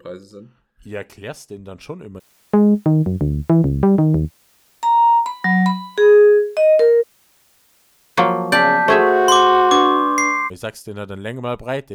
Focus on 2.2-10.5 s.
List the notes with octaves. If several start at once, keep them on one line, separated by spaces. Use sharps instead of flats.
G#3
D#3
F#2
D2
E3
C#2
G3
D#3
D#2
A#5
B5
F#3
B5
G#4
D#5
A#4
F3 F#3 A#3
C#3 B3 D5 A5 G6 B6
A3 F#4 G#4 C5 E5 C#6
C6 D6
D4 B4 C#6 D6
C7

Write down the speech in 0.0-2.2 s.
Preise sind. Ja, erklärst denen dann schon immer.